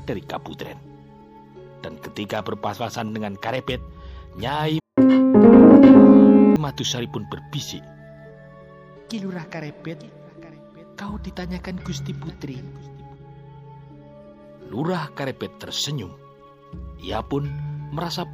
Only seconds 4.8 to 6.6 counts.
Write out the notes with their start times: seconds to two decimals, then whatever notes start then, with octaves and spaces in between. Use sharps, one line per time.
4.97 C4
5.34 G#3
5.43 A#3
5.53 C4
5.62 D#4
5.71 C#4
5.83 C4
5.95 G#3